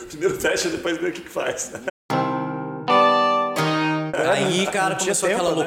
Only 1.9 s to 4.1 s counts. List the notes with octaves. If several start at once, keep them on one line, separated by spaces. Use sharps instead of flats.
C2 D#3 C4
G3 B3 D5 A5
D#3 D#4 G4 C#5